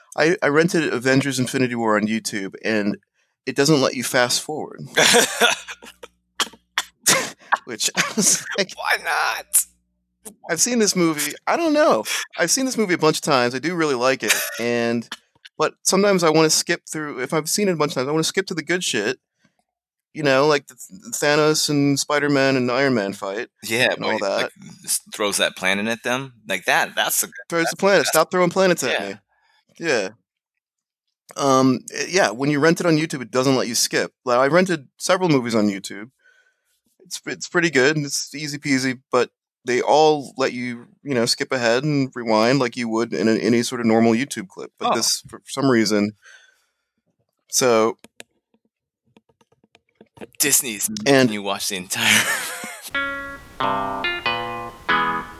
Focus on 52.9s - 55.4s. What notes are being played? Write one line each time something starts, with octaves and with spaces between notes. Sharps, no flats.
C#4
G2 C3
F4
A#2 B4
E3 G#3 B3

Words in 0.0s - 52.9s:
I, I rented Avengers Infinity War on YouTube, and it doesn't let you fast forward. Which I was like, Why not? I've seen this movie. I don't know. I've seen this movie a bunch of times. I do really like it, and but sometimes I want to skip through. If I've seen it a bunch of times, I want to skip to the good shit. You know, like the Thanos and Spider Man and Iron Man fight. Yeah, And where all he, like, throws that planet at them like that. That's a good. Throws That's the planet. that's- Stop throwing planets at Yeah. me. Yeah. Um. eh, Yeah. When you rent it on YouTube, it doesn't let you skip. Like, I rented several movies on YouTube. It's it's pretty good. and It's easy peasy, but they all let you you know skip ahead and rewind like you would in a, any sort of normal YouTube clip. But Oh. this, for some reason, so Disney's And- and you watch the entire.